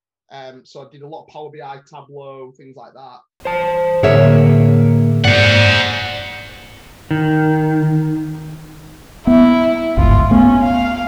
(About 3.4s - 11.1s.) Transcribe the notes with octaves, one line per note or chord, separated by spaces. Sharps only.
C5 A5
A2 D3 A#3 G#4 A#4 C#5 E5 F#5
G#2 A#3 C5 D5 F#5
D#3
B3 E4
G1 C#2 G#2 F4
A3 B3 C#4
F5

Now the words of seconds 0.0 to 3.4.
Um, so I did a lot of Power BI, Tableau, things like that.